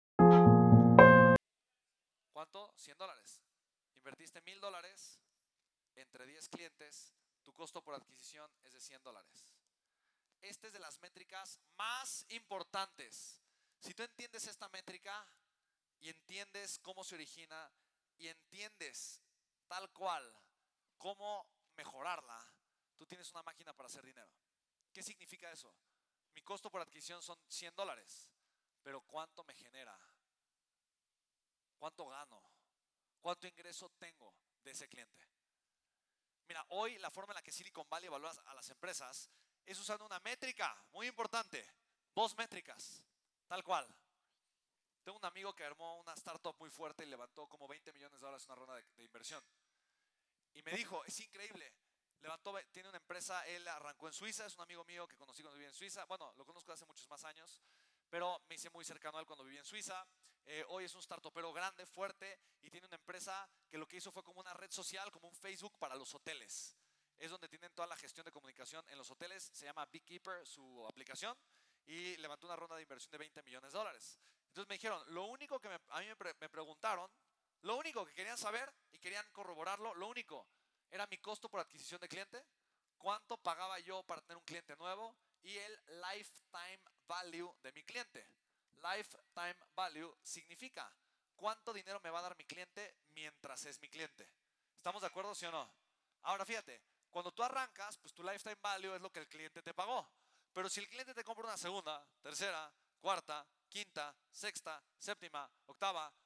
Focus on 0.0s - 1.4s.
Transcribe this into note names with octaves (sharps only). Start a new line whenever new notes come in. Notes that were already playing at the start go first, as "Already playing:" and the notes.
F3 G#4
A#2
A#2
F3 C5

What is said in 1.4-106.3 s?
¿Cuánto? 100 dólares. Invertiste mil dólares entre 10 clientes, tu costo por adquisición es de 100 dólares. Esta es de las métricas más importantes. Si tú entiendes esta métrica y entiendes cómo se origina y entiendes tal cual cómo mejorarla, tú tienes una máquina para hacer dinero. ¿Qué significa eso? Mi costo por adquisición son 100 dólares, pero ¿cuánto me genera? ¿Cuánto gano? ¿Cuánto ingreso tengo de ese cliente? Mira, hoy la forma en la que Silicon Valley evalúa a las empresas es usando una métrica muy importante, dos métricas, tal cual. Tengo un amigo que armó una startup muy fuerte y levantó como 20 millones de dólares en una ronda de, inversión. Y me dijo, es increíble, levantó, tiene una empresa, él arrancó en Suiza, es un amigo mío que conocí cuando vivía en Suiza, bueno, lo conozco hace muchos más años, pero me hice muy cercano a él cuando vivía en Suiza. Eh, hoy es un startupero grande, fuerte, y tiene una empresa que lo que hizo fue como una red social, como un Facebook para los hoteles. Es donde tienen toda la gestión de comunicación en los hoteles, se llama Beekeeper, su aplicación, y levantó una ronda de inversión de 20 millones de dólares. Entonces me dijeron, lo único que a mí me preguntaron, lo único que querían saber y querían corroborarlo, lo único era mi costo por adquisición de cliente, cuánto pagaba yo para tener un cliente nuevo y el lifetime value de mi cliente. Lifetime value significa cuánto dinero me va a dar mi cliente mientras es mi cliente. ¿Estamos de acuerdo, sí o no? Ahora fíjate, cuando tú arrancas, pues tu lifetime value es lo que el cliente te pagó. Pero si el cliente te compra una segunda, tercera, cuarta, quinta, sexta, séptima, octava,